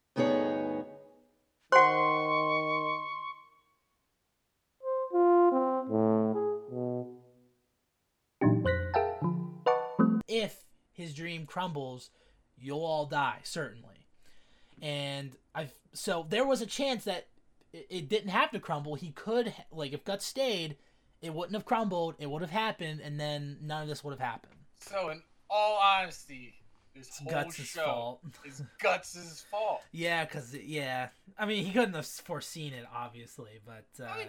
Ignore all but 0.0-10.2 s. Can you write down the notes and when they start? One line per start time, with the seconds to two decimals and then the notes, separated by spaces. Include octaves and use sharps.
0.16 D2 G2 B3 D#4 G#4 C#5
1.72 D#3 C5 F#5 C6 C#6
4.83 C5
5.13 F4
5.52 C4
5.89 A2
6.34 G#4
6.71 B2
8.41 A#2 E3 F#3 D4 D#4 G4
8.65 F2 C5 F#6 A#6 B6
8.94 G#4 A#4 E5 F5 G5 A5
9.22 D3 F3
9.66 B4 D#5 F#5 A5 C#6 D6
9.99 F3 G3 A3 C4